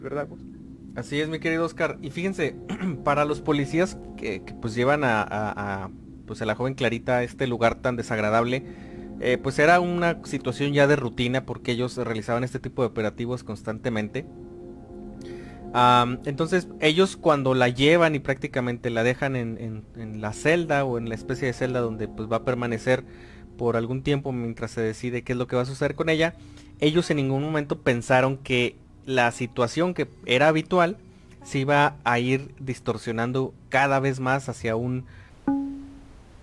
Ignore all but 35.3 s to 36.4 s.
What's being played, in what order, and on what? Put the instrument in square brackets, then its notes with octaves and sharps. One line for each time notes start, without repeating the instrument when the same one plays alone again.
[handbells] C#4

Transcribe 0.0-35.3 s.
¿verdad? Gus? Así es, mi querido Oscar. Y fíjense, para los policías que, pues llevan a, pues a la joven Clarita a este lugar tan desagradable, eh, pues era una situación ya de rutina porque ellos realizaban este tipo de operativos constantemente. Entonces ellos cuando la llevan y prácticamente la dejan en- en la celda o en la especie de celda donde pues va a permanecer por algún tiempo mientras se decide qué es lo que va a suceder con ella, ellos en ningún momento pensaron que la situación que era habitual se iba a ir distorsionando cada vez más hacia un